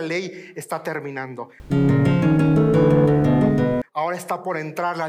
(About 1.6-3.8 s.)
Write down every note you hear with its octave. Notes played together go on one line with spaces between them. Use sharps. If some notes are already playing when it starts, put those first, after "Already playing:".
C#3 F3
A#2
F3
D#3 C#4
C#4
A3
D3 E3
D2
D2
B2
G#3
B2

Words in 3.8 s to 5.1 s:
Ahora está por entrar la